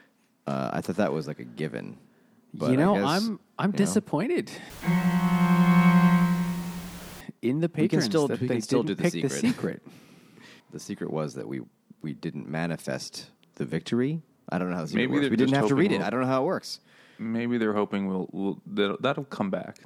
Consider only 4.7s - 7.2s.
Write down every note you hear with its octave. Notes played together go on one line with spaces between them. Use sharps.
F3 F#3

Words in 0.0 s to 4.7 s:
Uh, I thought that was like a given. But you know, I guess, I'm I'm you know, disappointed